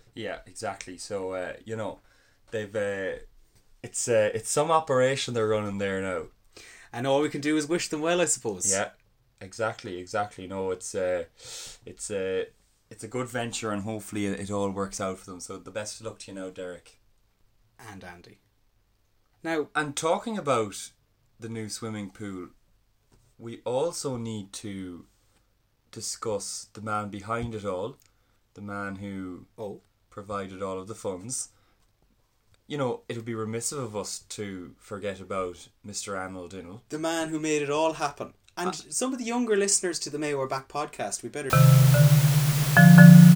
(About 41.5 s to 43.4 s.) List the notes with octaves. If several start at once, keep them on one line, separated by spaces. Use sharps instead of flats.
C3 D#3
D3
D3 F3
D3 F3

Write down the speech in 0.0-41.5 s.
Yeah, exactly. So uh, you know, they've uh, it's uh, it's some operation they're running there now. And all we can do is wish them well, I suppose. Yeah, exactly, exactly. No, it's uh, it's uh, it's a good venture, and hopefully it, it all works out for them. So the best of luck to you now, Derek. And Andy. Now, and talking about the new swimming pool, we also need to discuss the man behind it all, the man who oh. provided all of the funds. You know, it would be remiss of us to forget about Mr. Arnold Dinnell. The man who made it all happen. And Uh, some of the younger listeners to the Mayo Are Back podcast, we better